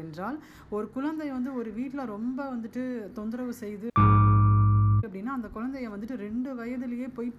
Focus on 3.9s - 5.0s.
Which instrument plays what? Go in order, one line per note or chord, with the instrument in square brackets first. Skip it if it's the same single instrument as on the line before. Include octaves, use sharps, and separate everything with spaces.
[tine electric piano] A#1 G#2 D6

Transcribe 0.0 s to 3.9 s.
என்றால் ஒரு குழந்தை வந்து ஒரு வீட்டில் ரொம்ப வந்துட்டு தொந்தரவு செய்து